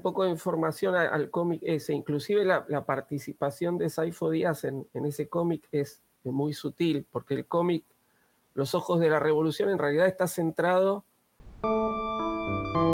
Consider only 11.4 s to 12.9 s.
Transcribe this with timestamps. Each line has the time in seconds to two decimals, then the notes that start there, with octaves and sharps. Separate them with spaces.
11.64 A3 D6
11.91 A3
12.19 E4
12.47 G2
12.65 D6
12.75 E3 C6